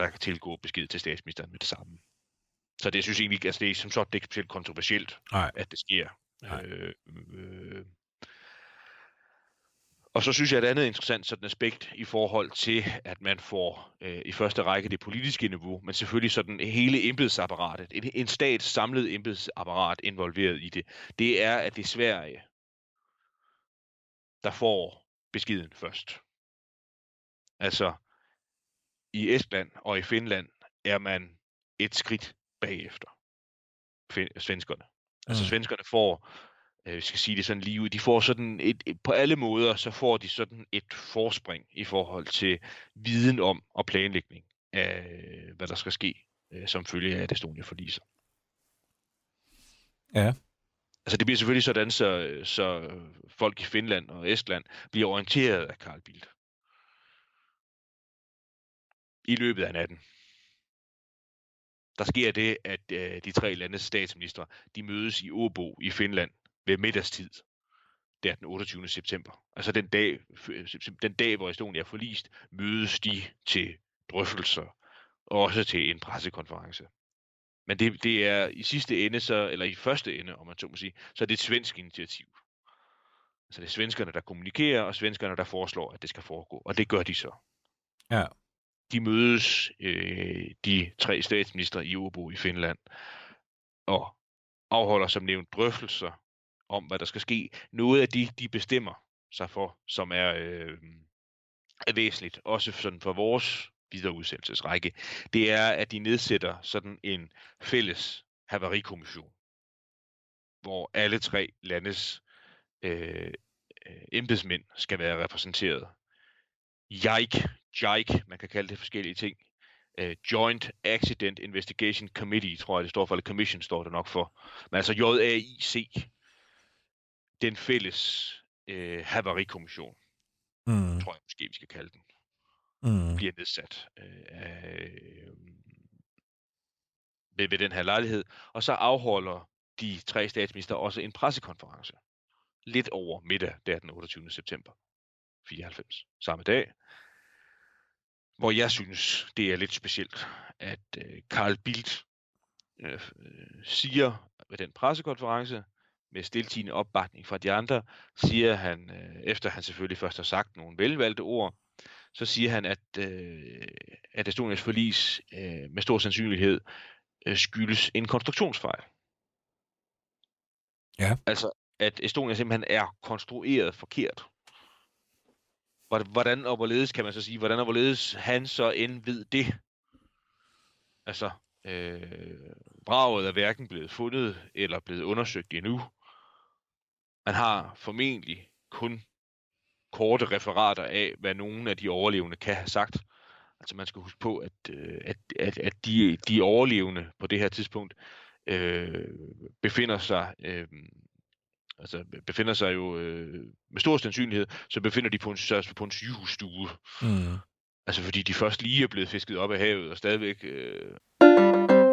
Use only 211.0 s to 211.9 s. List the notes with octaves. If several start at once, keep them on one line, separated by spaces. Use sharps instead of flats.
D4 F4
G3
G3
G3 C4 C5